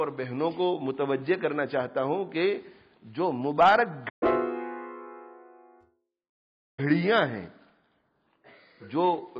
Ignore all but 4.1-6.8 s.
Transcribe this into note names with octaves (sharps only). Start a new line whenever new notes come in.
B3 F4 F#4 G#4 C5 E5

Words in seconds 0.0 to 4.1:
اور بہنوں کو متوجہ کرنا چاہتا ہوں کہ جو مبارک